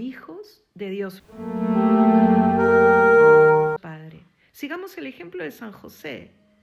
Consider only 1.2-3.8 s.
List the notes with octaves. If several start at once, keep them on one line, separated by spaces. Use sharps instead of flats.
F#2 A3 A#3
G4
G4 A#4
D#3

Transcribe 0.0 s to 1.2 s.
hijos de Dios